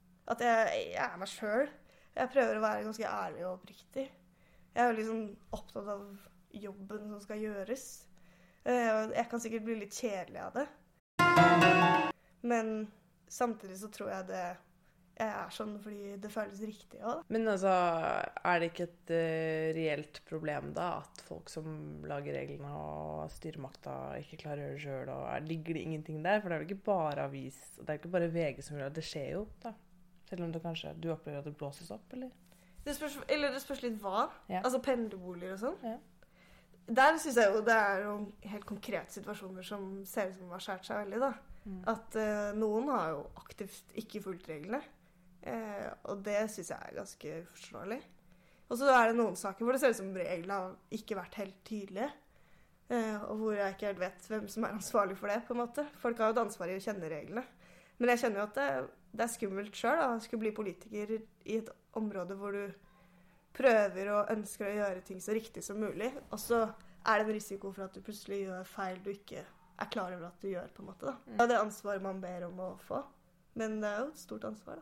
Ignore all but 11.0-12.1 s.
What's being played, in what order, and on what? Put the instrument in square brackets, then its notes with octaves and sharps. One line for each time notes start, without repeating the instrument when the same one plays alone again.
[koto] F4
[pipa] C3 F5 [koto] F3 E4
[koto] F#4 C#5
[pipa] A5
D#4